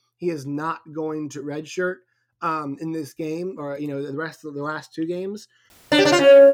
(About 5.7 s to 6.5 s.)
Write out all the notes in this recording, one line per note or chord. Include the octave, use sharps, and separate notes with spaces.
D4
G4
D4
F4
C#4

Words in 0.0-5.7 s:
He is not going to redshirt um, in this game or, you know, the rest of the last two games.